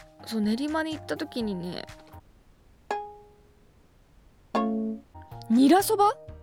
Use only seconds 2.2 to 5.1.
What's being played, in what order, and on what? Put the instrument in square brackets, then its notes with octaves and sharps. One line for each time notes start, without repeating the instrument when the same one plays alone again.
[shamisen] G#4
[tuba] A3 [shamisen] C#4 F4 C#5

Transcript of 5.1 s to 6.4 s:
ニラそば？